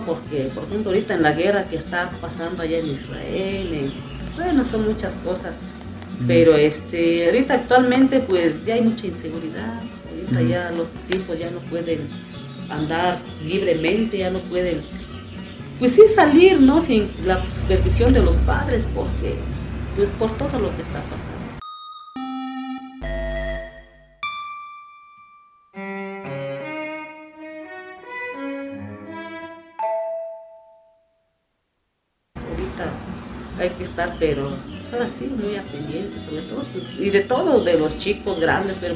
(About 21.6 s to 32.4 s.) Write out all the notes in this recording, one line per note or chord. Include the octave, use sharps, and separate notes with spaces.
D#6
C4
G1 E5 A#6
D6
G3
C#3
D#4
D#4
F#4
B4
C#4
G#2
E4
E5 A5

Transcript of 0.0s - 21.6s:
Porque, por ejemplo, ahorita en la guerra que está pasando allá en Israel, bueno, son muchas cosas, pero este, ahorita actualmente pues ya hay mucha inseguridad, ahorita ya los hijos ya no pueden andar libremente, ya no pueden, pues sí salir, ¿no? Sin la supervisión de los padres, porque, pues por todo lo que está pasando,